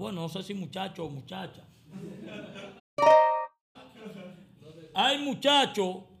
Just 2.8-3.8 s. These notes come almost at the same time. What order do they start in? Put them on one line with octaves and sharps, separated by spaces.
D5 A#5 D#5 C5